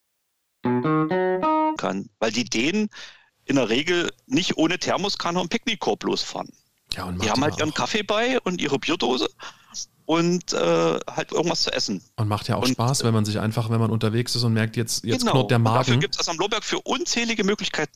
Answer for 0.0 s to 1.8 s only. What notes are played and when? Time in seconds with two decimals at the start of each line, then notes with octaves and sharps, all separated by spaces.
0.65 B2
0.85 D#3
1.11 F#3
1.43 D#4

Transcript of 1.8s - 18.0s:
kann. Weil die Dänen in der Regel nicht ohne Thermoskanne und Picknickkorb losfahren. Ja, und Die haben halt ihren auch, Kaffee bei und ihre Bierdose und äh, halt irgendwas zu essen. und macht ja auch und- Spaß, wenn man sich einfach, wenn man unterwegs ist und merkt, jetzt, jetzt knurrt der Und Dafür Magen. gibt es am Lorberg für unzählige Möglichkeiten,